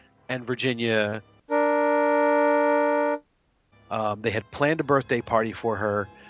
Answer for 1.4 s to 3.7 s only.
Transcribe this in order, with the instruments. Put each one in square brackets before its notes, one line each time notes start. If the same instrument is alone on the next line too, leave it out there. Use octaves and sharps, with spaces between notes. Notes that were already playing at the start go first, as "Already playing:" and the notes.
[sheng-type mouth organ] D4 A#4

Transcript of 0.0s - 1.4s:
and virginia